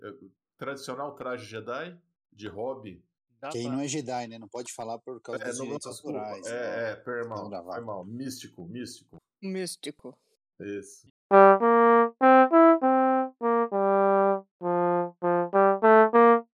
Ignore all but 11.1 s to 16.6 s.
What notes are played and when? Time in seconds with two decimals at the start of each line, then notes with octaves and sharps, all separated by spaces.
11.31 G3
11.62 A#3
12.22 C4
12.52 E4
12.83 C4
13.42 A#3
13.72 G3
14.63 F3
15.23 F3
15.54 G3
15.83 A3
16.14 A#3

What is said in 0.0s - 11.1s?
É, Tradicional traje Jedi, de hobby. Dá Quem pra- não é Jedi, né? Não pode falar por causa É, dos não, direitos autorais. é, é, foi mal, Não gravar. foi mal. Místico, místico. Místico. Isso.